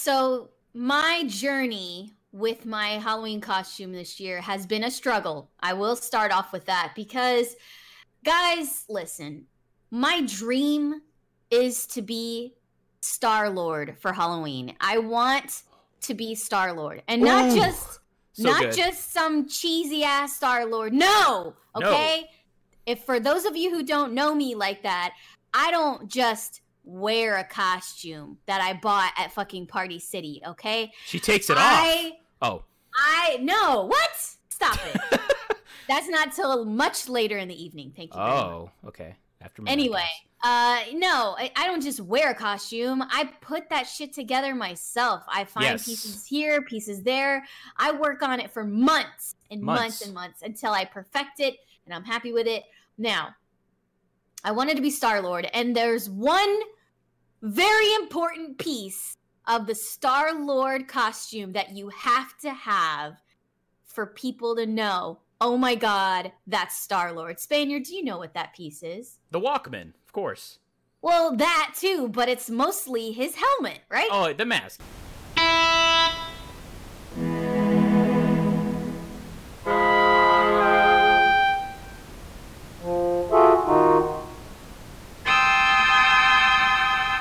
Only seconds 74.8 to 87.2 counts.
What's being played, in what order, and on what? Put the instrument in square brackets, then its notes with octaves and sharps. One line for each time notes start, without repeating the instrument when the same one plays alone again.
[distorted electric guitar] E4
[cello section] E3 G#3 B3
[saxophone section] F3 G#3 [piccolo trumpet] B5
[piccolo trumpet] G5
[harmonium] F3
F4 F#4 G#4 A4 E5
D#3 D#4 F4 F#4
[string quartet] G5 A5 C6 D#6 E6 G6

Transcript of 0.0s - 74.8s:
So my journey with my Halloween costume this year has been a struggle. I will start off with that because, guys, listen, my dream is to be Star Lord for Halloween. I want to be Star Lord, and not Ooh, just so not good. just some cheesy ass Star Lord. No, okay. No. If for those of you who don't know me like that, I don't just wear a costume that I bought at fucking Party City. Okay. She takes it I, off. Oh. I no. What? Stop it. That's not till much later in the evening. Thank you. Oh, okay. After anyway, uh, no, I, I, don't just wear a costume. I put that shit together myself. I find yes. pieces here, pieces there. I work on it for months and months. months and months until I perfect it and I'm happy with it. Now, I wanted to be Star Lord, and there's one very important piece of the Star Lord costume that you have to have for people to know oh my god, that's Star Lord. Spaniard, do you know what that piece is? The Walkman, of course. Well, that too, but it's mostly his helmet, right? Oh, the mask.